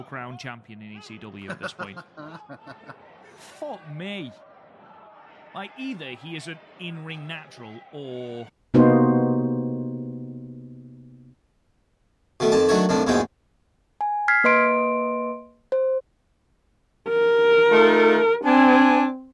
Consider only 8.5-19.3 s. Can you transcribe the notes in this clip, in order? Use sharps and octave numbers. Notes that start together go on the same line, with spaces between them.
C3 A#3 B3 D#4 F#4 C5
B2 D#3 A3
F2 D#3 A5 D6
D#3 F#3 A3 D4 C#5
C2 A2 D#3 D4
A#1 E2 G#2 B2 G#3 G5
G#5
F6 G#6 B6 C7
A#3 B4 D#5 C6 D7
C5
A#4
A3 D#4 F4
C4 D4 G#5